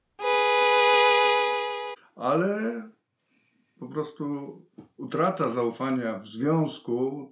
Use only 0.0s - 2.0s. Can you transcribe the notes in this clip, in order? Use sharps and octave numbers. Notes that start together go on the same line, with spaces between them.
G#4 B4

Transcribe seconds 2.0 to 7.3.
ale po prostu utrata zaufania w związku